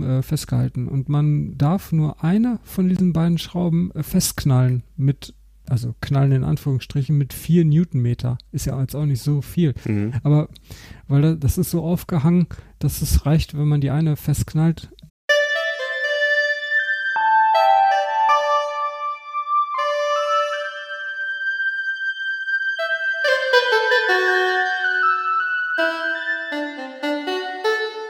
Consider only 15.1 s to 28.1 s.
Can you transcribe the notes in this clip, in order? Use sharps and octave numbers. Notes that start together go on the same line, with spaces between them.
D5 A6
E5
C5
D5
G6
A5
E5 G5
D5 A5
D5 D6
C6
D5 D6
E6
G6
E5
D5
C5
B4 G6
A4
B4 A6
F#4
G6
A6
G6
F#6
E6
F#6
E4 G6
A6
D4
C4
D4
F#4
A4